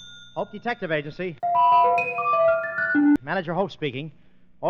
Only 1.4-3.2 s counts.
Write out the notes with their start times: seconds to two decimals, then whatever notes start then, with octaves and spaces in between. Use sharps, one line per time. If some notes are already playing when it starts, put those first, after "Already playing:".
1.43 F5
1.55 B5
1.72 F5
1.84 B4
1.98 D#7
2.18 D6
2.33 E5
2.48 F6
2.63 A6
2.78 F#6
2.95 D4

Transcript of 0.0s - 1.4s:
Hope Detective Agency.